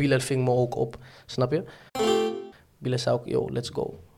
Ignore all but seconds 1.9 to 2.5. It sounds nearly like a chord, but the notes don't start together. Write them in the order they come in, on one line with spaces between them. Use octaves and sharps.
C4 A3 F4 G4